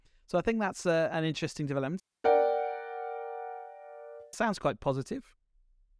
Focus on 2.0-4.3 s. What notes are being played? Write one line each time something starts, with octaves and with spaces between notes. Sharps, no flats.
A#4 D5 F#5 G5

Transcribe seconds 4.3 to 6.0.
Sounds quite positive.